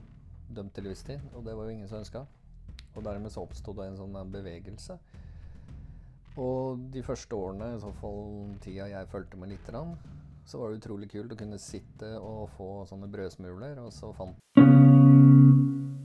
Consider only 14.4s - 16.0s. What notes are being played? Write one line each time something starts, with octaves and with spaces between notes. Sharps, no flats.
C#3 B3 C#4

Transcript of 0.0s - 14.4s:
dømt til livstid. Og det var jo ingen som ønska. Og dermed så oppstod det en sånn bevegelse. Og de første årene, i så fall tida jeg fulgte med lite grann, så var det utrolig kult å kunne sitte og få sånne brødsmuler, og så fant